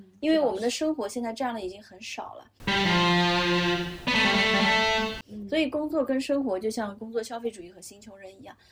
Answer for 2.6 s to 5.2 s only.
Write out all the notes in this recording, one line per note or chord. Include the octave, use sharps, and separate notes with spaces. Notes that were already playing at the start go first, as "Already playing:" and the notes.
G3
F3
B3
A3
G3
A3
G3
A3